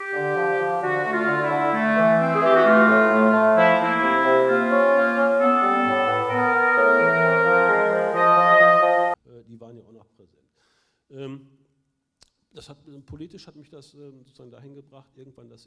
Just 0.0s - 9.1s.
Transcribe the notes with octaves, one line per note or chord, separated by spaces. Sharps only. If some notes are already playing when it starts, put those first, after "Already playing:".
Already playing: G4
D3
F3
F3
D3 F#4
A3
F4
D3
E4
D3
A3
E3
C4
G#4
E3 G4
F#4
A3 F4
A2
A3
A3
F3 E4
A#3 E4
C3
C3
A#3 F4
C#4
A#3
C#4
B3 A4
G3
A2
B3
B3 A#4
B3
A2
E3
C4
F3
G#3
F3
F3 D#5
F3
F3
F3